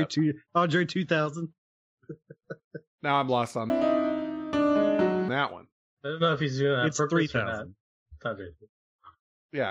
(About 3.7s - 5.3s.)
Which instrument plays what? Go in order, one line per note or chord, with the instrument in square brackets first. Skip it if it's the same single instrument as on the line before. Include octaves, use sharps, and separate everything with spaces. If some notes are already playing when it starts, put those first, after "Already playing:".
Already playing: [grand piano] C4 D4 E4
D#4
D4
G#3
F#3